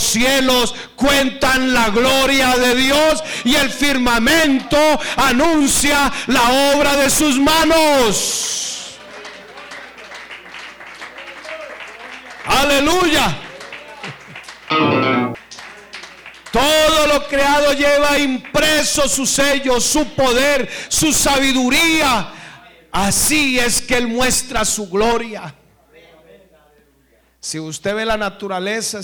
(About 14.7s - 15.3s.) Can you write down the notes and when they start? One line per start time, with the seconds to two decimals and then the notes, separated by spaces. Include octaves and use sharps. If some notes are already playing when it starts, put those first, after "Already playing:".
14.71 D#3
14.80 A#2 D3 F#3 A#3 D#4
14.91 C3
15.03 C3
15.13 B2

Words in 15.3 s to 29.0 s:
Todo lo creado lleva impreso su sello, su poder, su sabiduría. Así es que Él muestra su gloria. Si usted ve la naturaleza